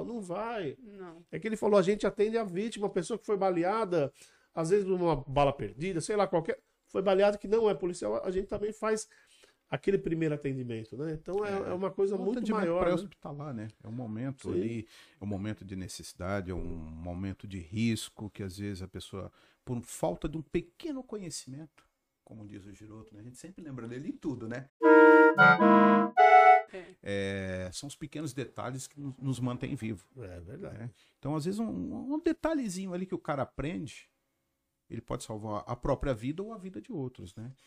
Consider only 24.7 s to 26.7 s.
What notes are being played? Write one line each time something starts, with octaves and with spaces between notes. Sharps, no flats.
D#4 E4 A#4
F2 D3 F3 G3 F#5 F6
D#3 G#3 A#3 E4
G#4 A4 E5 F#5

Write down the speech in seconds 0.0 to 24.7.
Não vai. Não. É que ele falou, a gente atende a vítima, a pessoa que foi baleada, às vezes uma bala perdida, sei lá, qualquer. Foi baleado que não é policial, a gente também faz aquele primeiro atendimento, né? Então é, é uma coisa Um muito maior. né? pré-hospitalar, né? É um momento Sim. ali, é um momento de necessidade, é um momento de risco que às vezes a pessoa, por falta de um pequeno conhecimento, como diz o Giroto, né? a gente sempre lembra dele em tudo, né?